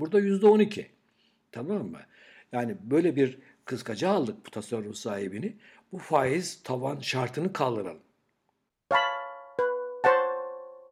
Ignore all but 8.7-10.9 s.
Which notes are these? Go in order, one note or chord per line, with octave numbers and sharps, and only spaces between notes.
C#5 F5 A5 B5
B4
C5 C#5 F#5 A5